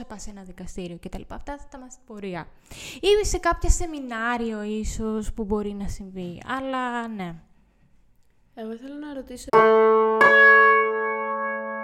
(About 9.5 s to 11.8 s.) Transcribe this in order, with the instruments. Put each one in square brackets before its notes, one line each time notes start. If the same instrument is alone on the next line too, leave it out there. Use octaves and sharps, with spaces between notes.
[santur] A3
C#5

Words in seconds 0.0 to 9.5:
θα πας σε ένα δικαστήριο κτλ. Αυτά θα τα μάθεις στην πορεία. Ή σε κάποια σεμινάριο ίσως που μπορεί να συμβεί. Αλλά ναι. Εγώ θέλω να ρωτήσω